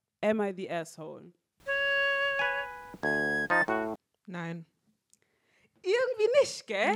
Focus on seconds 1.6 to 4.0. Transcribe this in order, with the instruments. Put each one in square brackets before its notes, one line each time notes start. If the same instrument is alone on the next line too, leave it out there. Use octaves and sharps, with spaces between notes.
[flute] C#5
[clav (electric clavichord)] B4 G#5
[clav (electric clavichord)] D2 [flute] G#6
[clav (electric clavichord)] F3 D#4 [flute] A6
[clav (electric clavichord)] A2 [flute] F#4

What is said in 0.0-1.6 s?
Am I the asshole?